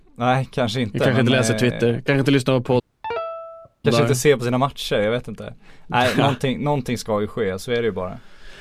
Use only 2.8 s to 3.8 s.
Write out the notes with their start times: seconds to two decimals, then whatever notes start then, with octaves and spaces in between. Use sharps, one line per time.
3.04 A5
3.10 A#4
3.16 E5